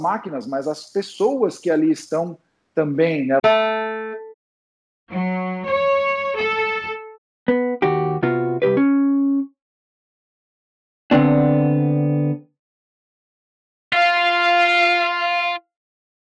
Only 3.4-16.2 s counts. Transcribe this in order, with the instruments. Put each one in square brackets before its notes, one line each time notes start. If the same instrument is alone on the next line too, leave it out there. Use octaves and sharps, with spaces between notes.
[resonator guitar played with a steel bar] A3
[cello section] F#3
C#5
A4
[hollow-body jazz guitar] B3
D#2 F#4 G4
C3 B3 F4 F#4
C2 B2 G4 B4
C#4
D3 B3 C4 D4
[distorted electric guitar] F4 [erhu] F5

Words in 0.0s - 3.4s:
máquinas, mas as pessoas que ali estão também, né?